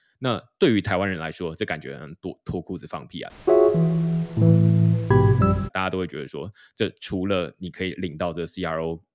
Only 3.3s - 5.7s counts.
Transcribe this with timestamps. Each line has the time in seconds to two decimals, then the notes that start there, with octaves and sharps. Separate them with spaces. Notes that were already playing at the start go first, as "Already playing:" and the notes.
3.47 F4 F#4 G#4 C#5 E5
3.74 E3
4.37 A2 E3
5.10 A1 G#2 B2 G4 B5 G#6
5.38 A#1 F#2 F3 G3 E6
5.55 G1